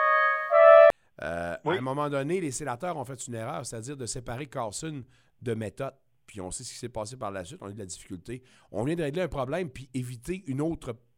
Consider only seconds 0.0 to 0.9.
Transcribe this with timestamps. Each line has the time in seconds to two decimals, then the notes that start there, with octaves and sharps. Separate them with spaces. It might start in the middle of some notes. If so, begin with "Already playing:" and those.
Already playing: C#5 D#5
0.50 D5 E5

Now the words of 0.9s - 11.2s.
Euh, À un moment donné, les sénateurs ont fait une erreur, c'est-à-dire de séparer Carson de méthode. Puis on sait ce qui s'est passé par la suite, on a eu de la difficulté. On vient de régler un problème, puis éviter une autre